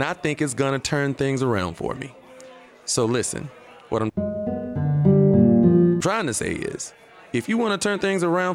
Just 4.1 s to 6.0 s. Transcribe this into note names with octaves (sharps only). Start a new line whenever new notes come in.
G#3
B3
D3
G3
A#2
F3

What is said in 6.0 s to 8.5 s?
trying to say is if you wanna turn things around